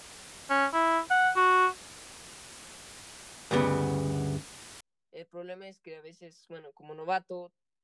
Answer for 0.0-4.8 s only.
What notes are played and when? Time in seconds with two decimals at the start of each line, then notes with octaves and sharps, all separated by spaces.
0.50 C#4
0.73 E4
1.11 F#5
1.36 F#4
3.51 D2 G2 C#3 B3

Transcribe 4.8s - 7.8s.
El problema es que a veces, bueno, como novato,